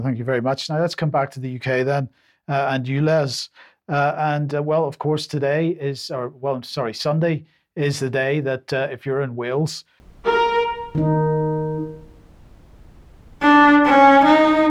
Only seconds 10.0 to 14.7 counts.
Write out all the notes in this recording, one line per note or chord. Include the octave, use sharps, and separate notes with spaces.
A#4
D#3 D#4
D4
C#4
D#4